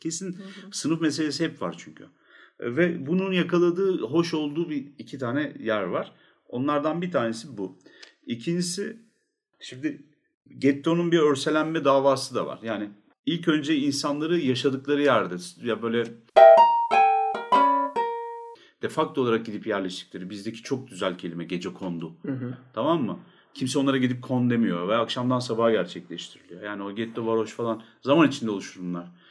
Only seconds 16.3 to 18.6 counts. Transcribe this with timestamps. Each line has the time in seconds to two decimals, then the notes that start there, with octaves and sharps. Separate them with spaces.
16.36 A#4 D#5 E5 G5
16.57 A#5
16.91 A4 G5 G#5
17.34 A#4
17.52 C#4 C5 D5 B5
17.96 A#4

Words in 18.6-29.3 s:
defakto olarak gidip yerleştikleri bizdeki çok güzel kelime gece kondu. Tamam mı? Kimse onlara gidip kon demiyor ve akşamdan sabaha gerçekleştiriliyor. Yani o getto varoş falan zaman içinde oluşur bunlar.